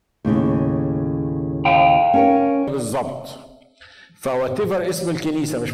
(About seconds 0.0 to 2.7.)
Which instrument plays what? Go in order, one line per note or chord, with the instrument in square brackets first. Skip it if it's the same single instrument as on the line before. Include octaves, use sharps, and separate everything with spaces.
[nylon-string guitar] D#2 A2 C#3
[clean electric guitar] F5 G5 A#5
[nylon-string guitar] C#4 A#4 C#5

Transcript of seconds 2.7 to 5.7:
بالظبط. فواتيفر اسم الكنيسة مش